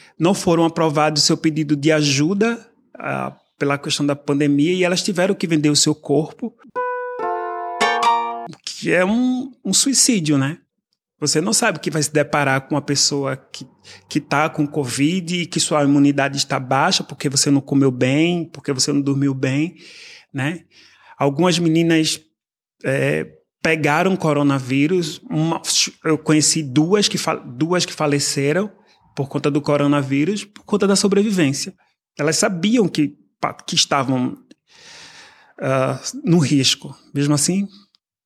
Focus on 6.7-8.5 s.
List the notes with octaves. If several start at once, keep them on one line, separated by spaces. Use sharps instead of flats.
B4
F4 A4
A#3 A4 C#5 G5 G#5 C#6
A#5 D6